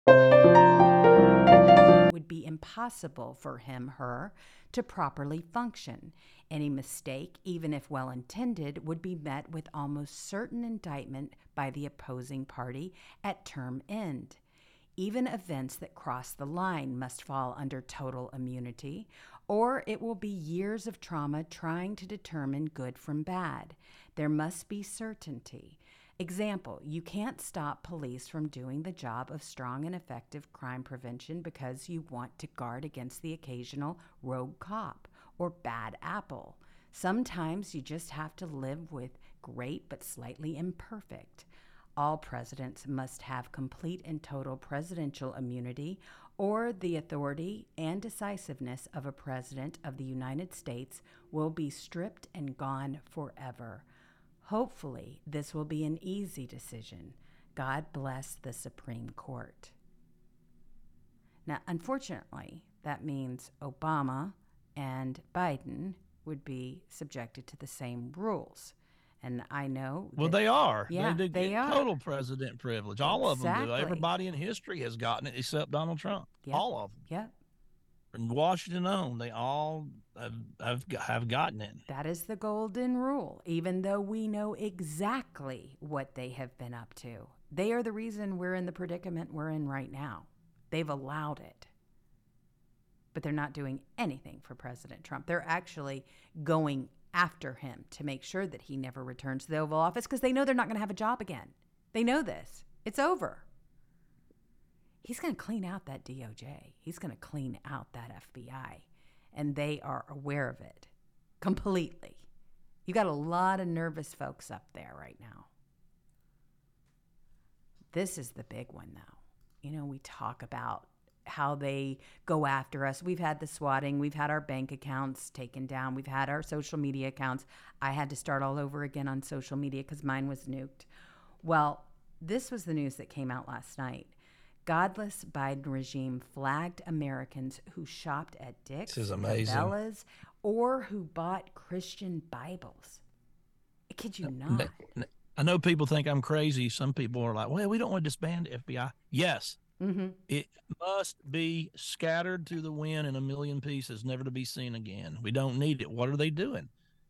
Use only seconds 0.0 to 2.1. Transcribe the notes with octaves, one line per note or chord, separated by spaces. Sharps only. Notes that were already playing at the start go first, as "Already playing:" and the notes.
C3 C5
D5
F3
A#5
F3 G5
A#4
C2
F5
F3 D5
F5
D5
F3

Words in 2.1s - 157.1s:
would be impossible for him, her, to properly function. Any mistake, even if well intended, would be met with almost certain indictment by the opposing party at term end. Even events that cross the line must fall under total immunity, or it will be years of trauma trying to determine good from bad. There must be certainty. Example, you can't stop police from doing the job of strong and effective crime prevention because you want to guard against the occasional rogue cop or bad apple. Sometimes you just have to live with great but slightly imperfect all presidents must have complete and total presidential immunity, or the authority and decisiveness of a president of the United States will be stripped and gone forever. Hopefully, this will be an easy decision. God bless the Supreme Court. Now, unfortunately, that means Obama and Biden would be subjected to the same rules. And I know. Well, they are. Yeah, they, they get are. total president privilege. All of them do. Everybody in history has gotten it except Donald Trump. Yep. All of them. Yep. From Washington on, they all have, have have gotten it. That is the golden rule, even though we know exactly what they have been up to. They are the reason we're in the predicament we're in right now. They've allowed it. But they're not doing anything for President Trump. They're actually going after him to make sure that he never returns to the Oval Office because they know they're not going to have a job again. They know this. It's over. He's going to clean out that DOJ. He's going to clean out that FBI. And they are aware of it completely. You got a lot of nervous folks up there right now. This is the big one, though. You know, we talk about how they go after us. We've had the swatting, we've had our bank accounts taken down, we've had our social media accounts. I had to start all over again on social media because mine was nuked. Well, this was the news that came out last night. Godless Biden regime flagged Americans who shopped at Dick's, This is amazing. Cabela's, or who bought Christian Bibles. I kid you not. I know people think I'm crazy. Some people are like, well, we don't want to disband the FBI. Yes. Mm-hmm. It must be scattered to the wind in a million pieces, never to be seen again. We don't need it. What are they doing?